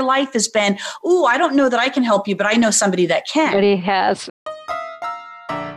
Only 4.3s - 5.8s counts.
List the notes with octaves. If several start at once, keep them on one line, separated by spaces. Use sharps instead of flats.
D#5
E5 F5 D#6
F5 A#5 E6
A#1 D3 E5 A#5 D6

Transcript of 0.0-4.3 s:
life has been, oh, I don't know that I can help you, but I know somebody that can. But he has